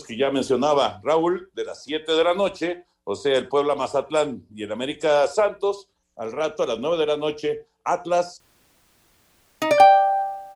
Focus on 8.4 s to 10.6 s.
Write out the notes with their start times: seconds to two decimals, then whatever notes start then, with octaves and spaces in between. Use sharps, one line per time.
9.62 D#4
9.71 D5
9.80 G5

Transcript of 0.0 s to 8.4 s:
que ya mencionaba Raúl, de las 7 de la noche, o sea, el Puebla Mazatlán y el América Santos, al rato a las 9 de la noche, Atlas